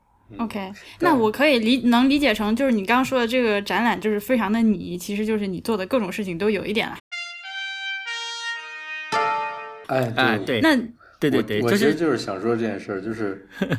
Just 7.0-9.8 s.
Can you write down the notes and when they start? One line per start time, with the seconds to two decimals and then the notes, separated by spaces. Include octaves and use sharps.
7.12 F5
7.45 G5
8.06 A#4
8.57 D#4
9.12 A4 D5 F5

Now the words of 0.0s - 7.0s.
OK，那我可以理能理解成，就是你刚刚说的这个展览，就是非常的你，其实就是你做的各种事情都有一点了。